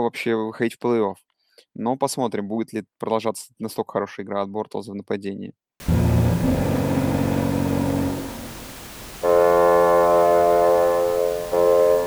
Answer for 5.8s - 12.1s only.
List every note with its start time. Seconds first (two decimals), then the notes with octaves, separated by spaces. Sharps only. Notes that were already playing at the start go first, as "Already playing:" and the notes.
5.88 E2 A#2 F3
6.44 F#1 A2 C4
9.23 F2
11.52 F2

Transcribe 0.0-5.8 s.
вообще выходить в плей-офф. Но посмотрим, будет ли продолжаться настолько хорошая игра от Бортлза в нападении.